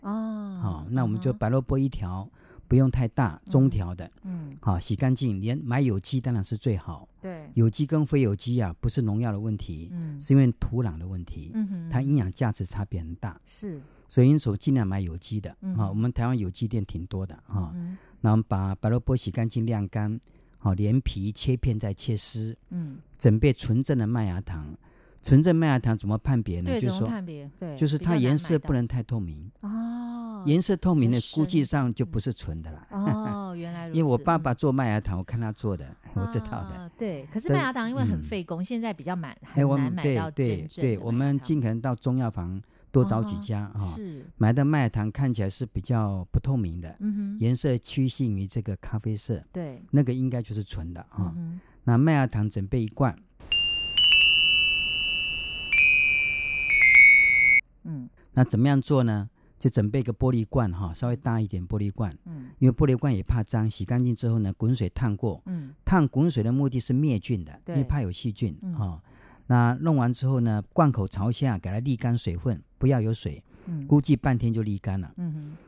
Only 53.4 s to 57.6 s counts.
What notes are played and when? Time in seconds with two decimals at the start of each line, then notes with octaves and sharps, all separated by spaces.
53.52 F7
53.97 F#7
54.04 F7
54.12 E7
54.21 F7
55.73 D7
55.78 D#7
56.70 C#7
56.82 C7
56.95 C#7